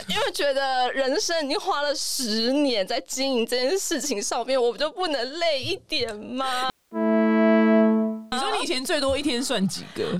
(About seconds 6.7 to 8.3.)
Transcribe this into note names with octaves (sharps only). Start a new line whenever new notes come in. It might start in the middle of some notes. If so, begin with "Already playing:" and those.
A3 E4